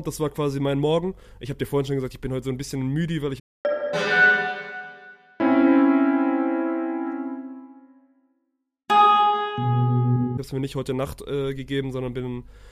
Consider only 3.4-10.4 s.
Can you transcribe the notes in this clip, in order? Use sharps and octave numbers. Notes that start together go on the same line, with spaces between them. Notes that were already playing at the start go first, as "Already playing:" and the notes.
D5
G3 G#3 B3
F#5
C4 C#4 E4
G#4
B2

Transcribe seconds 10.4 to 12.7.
habe es mir nicht heute Nacht äh, gegeben, sondern bin